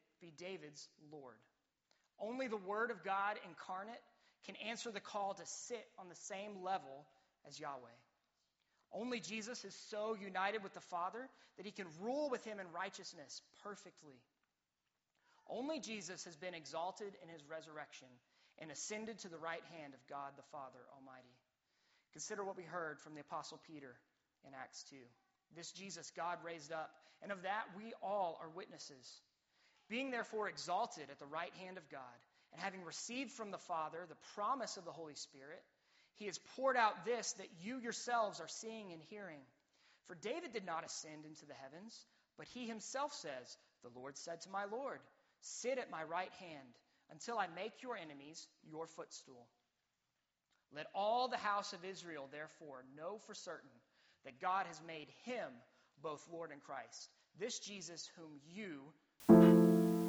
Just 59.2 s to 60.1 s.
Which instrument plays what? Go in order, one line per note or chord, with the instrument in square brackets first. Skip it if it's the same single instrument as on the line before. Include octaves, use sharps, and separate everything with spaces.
[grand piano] F3 A3 E4